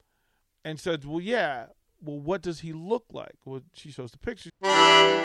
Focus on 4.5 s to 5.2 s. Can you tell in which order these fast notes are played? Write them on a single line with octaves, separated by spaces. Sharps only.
G3 D4 E3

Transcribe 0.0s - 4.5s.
and said, "Well, yeah. Well, what does he look like?" Well, she shows the picture.